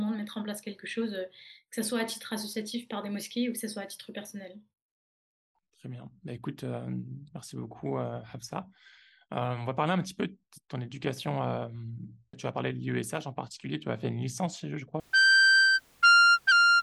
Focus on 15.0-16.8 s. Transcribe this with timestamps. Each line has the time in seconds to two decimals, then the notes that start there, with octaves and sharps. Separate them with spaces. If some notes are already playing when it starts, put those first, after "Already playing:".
15.13 G6
16.03 F6
16.47 G6
16.52 F6